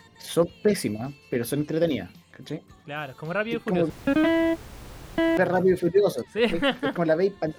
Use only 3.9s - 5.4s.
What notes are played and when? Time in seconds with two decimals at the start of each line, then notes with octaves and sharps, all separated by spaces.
4.07 C#4
4.16 D#4
4.24 E4
5.18 E4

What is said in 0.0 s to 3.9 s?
Son pésimas, pero son entretenidas, ¿cachai? Claro, es como rápido y como furioso.